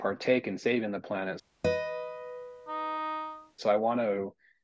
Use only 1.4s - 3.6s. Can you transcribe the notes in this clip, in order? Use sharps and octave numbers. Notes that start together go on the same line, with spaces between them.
B4 D#5
D#4